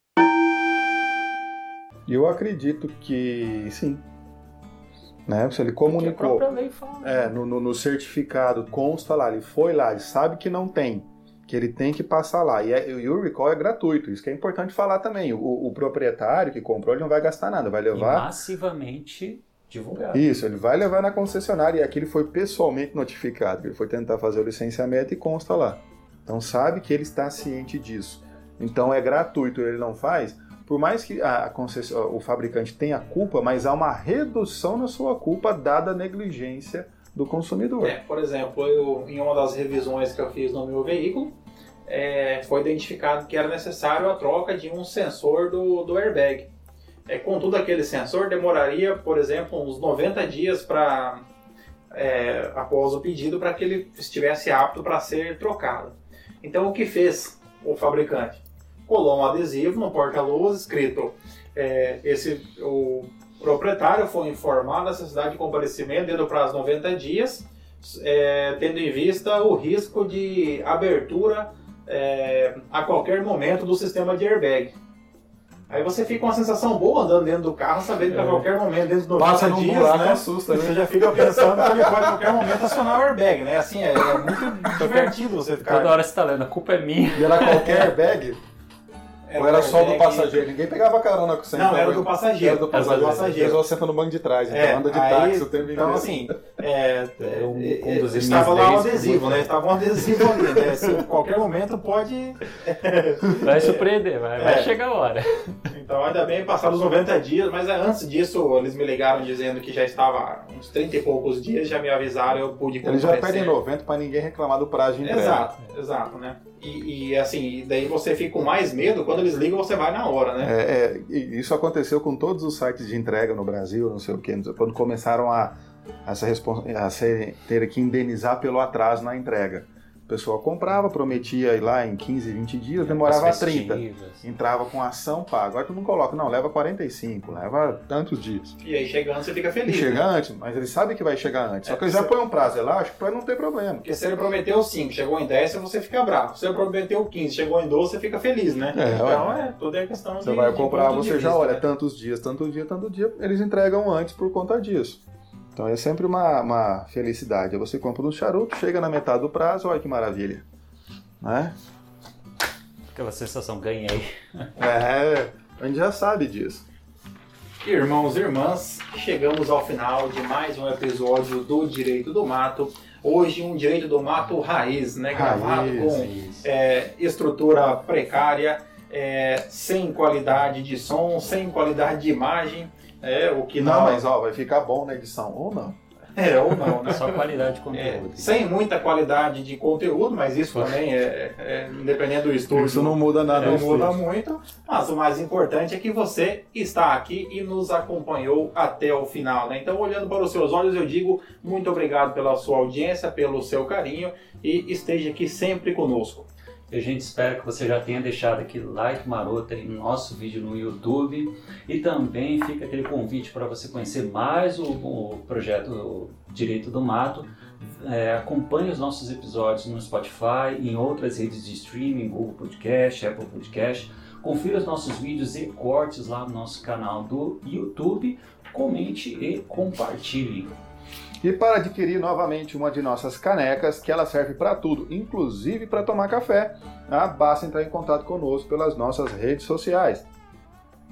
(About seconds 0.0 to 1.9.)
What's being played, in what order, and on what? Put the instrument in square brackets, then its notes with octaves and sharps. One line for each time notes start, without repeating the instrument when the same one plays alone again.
[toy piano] E4 [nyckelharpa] G5